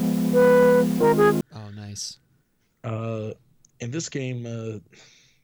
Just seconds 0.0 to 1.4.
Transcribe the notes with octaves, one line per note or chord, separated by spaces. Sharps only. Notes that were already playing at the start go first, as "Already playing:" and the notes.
Already playing: F3 G#3 B3
B4
D#3 G#3 C4 F4 A#4
G#4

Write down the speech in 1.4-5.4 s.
oh, nice. Uh, in this game, uh,